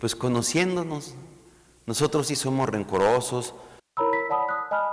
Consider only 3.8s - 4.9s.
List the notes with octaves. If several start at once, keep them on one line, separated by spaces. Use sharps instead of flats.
E4 A#4 C#5 A#5 B5 E6
B6
C#5 D5 F#5 A5 B5 D#6
D#6 F#6
D#5 G#5 A5 B5 F6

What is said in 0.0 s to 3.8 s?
Pues conociéndonos. Nosotros sí somos rencorosos,